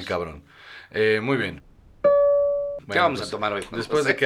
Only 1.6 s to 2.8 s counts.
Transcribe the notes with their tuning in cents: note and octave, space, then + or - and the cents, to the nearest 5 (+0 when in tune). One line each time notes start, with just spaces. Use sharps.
D5 -45